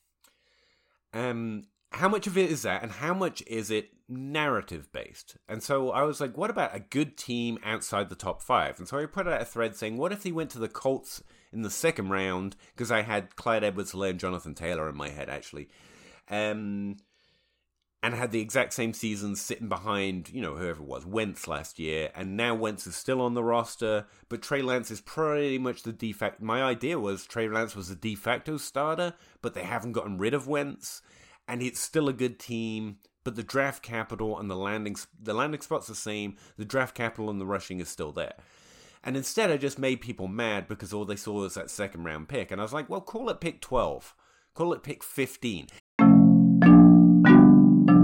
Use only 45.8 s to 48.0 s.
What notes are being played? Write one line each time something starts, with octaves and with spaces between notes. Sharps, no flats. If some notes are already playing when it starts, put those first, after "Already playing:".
C3 F3 A3 C#4
F3 A#3 D4
D3 G3 B3 D4 F#4
C3 F3 D4